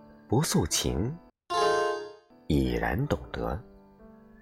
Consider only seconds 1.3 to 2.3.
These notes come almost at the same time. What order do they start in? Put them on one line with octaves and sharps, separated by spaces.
F4 A4 G#4 D#4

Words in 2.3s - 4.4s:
已然懂得。